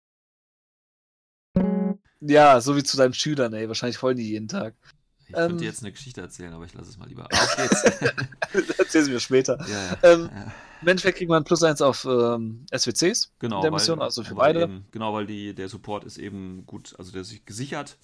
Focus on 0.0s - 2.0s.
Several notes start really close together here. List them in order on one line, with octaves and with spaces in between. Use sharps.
F#3 A#3 G#3